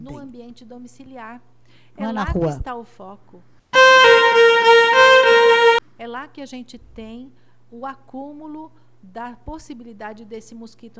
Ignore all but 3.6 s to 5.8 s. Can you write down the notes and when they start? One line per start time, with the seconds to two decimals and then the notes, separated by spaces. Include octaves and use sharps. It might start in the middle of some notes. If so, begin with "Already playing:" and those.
3.75 C5
4.04 A#4
4.34 A#4
4.64 A#4
4.95 C5
5.25 A#4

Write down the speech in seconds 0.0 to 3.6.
no ambiente domiciliar. É lá que está o foco.